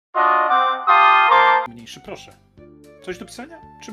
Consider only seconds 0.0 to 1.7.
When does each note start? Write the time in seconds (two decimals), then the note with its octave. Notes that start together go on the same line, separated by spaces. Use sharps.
0.15 D4 F4 F#4 D#5
0.48 C4 F#5 D6
0.87 F4 G4 F5 A5 C6 D#6
1.29 A#3 A#4 C5 A5 C6 D6